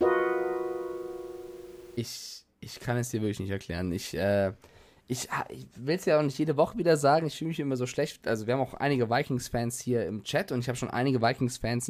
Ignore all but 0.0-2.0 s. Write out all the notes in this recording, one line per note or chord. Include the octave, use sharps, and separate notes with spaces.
F4 F#4 A#4 B4 D#5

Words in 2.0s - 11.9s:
Ich, ich kann es dir wirklich nicht erklären. Ich, äh, ich, ich will es ja auch nicht jede Woche wieder sagen, ich fühle mich immer so schlecht. Also wir haben auch einige Vikings-Fans hier im Chat und ich habe schon einige Vikings-Fans